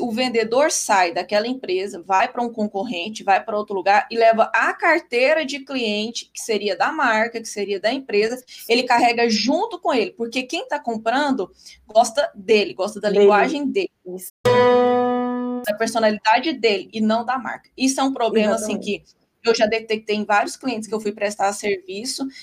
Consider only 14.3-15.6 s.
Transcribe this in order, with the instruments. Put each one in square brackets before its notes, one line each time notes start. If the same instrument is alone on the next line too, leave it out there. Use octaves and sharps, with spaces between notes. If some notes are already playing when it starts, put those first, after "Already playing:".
[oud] B3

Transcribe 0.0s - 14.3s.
O vendedor sai daquela empresa, vai para um concorrente, vai para outro lugar e leva a carteira de cliente, que seria da marca, que seria da empresa, ele carrega junto com ele, porque quem está comprando gosta dele, gosta da dele. linguagem dele, Isso.